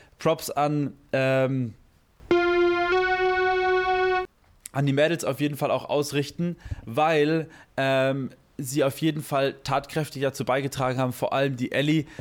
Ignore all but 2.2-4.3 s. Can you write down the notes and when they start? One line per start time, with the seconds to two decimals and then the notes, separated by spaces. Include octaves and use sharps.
2.31 F4
2.92 F#4